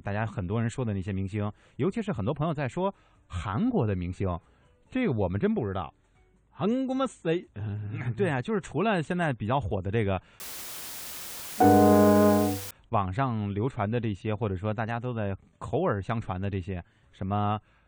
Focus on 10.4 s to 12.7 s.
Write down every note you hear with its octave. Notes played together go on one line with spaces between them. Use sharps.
G2 G#3 A#4 F#5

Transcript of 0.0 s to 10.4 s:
大家很多人说的那些明星，尤其是很多朋友在说。”韩国的明星，这个我们真不知道。韩国吗？谁？对啊，就是除了现在比较火的这个